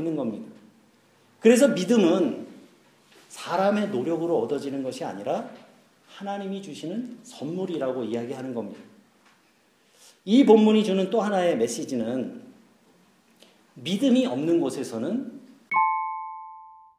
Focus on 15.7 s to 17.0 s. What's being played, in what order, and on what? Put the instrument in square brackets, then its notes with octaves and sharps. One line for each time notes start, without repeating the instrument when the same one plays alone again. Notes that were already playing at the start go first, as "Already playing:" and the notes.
[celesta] A5 C6 C#7